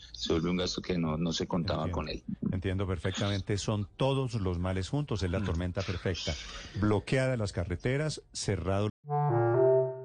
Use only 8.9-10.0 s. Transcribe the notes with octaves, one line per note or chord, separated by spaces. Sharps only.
D3
A#2
C3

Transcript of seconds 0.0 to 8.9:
se vuelve un gasto que no, no se contaba con él. Entiendo perfectamente, son todos los males juntos, es la mm. tormenta perfecta. Bloqueadas las carreteras, cerrados